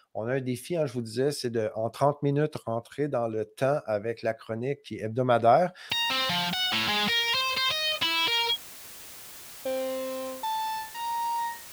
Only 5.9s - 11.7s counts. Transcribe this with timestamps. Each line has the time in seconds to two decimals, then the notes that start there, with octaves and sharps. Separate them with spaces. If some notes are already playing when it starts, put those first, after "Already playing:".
5.92 A#5
6.10 C4
6.30 F3
6.54 F#5
6.73 A2
6.88 G#3
7.09 A#4
7.35 C5
7.58 C5
7.71 D#5
8.03 E4
8.28 A#4
9.65 C4
10.43 A5
10.95 A#5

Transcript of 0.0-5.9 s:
On a un défi, hein, je vous disais, c'est de, en 30 minutes, rentrer dans le temps avec la chronique qui est hebdomadaire.